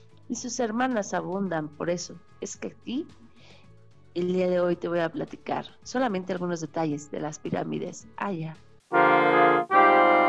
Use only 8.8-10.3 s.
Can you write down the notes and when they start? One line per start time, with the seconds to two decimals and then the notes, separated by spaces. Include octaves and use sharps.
8.92 D3 F3 A#3 F4 G4 A#4
9.31 F4 G#4
9.71 G#2 G3 C4 F4 G4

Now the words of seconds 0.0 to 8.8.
y sus hermanas abundan por eso. Es que aquí, el día de hoy te voy a platicar solamente algunos detalles de las pirámides allá